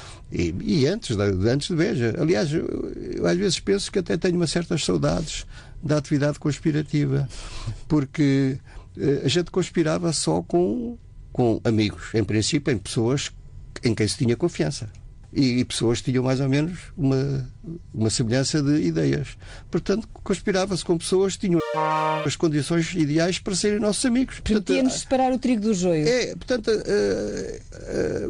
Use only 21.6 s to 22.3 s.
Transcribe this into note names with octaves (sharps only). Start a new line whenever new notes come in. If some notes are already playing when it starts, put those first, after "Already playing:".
Already playing: A#4 D5
D#3 C5
D#5
D5